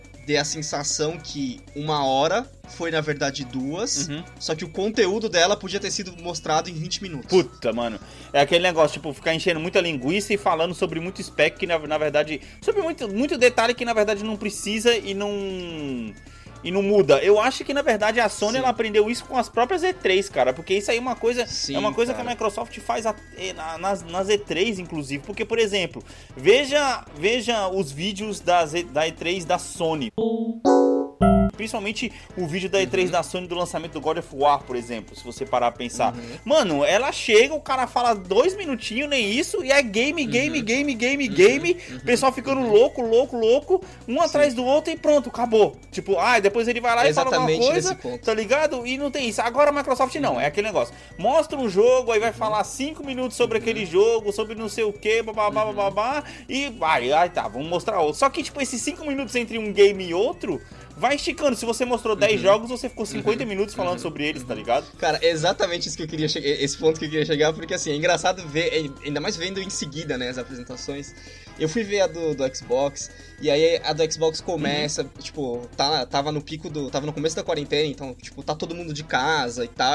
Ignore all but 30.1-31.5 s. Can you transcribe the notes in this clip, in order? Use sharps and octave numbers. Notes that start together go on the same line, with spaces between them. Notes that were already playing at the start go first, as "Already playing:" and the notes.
A3 A#3
C#4 F#4 G#4 A4 B4
A#1 G3 E5 F5